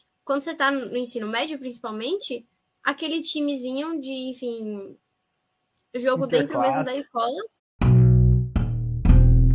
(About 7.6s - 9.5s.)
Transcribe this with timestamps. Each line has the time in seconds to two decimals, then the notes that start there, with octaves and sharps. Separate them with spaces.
7.81 B1
8.56 D#1
9.05 E1 C4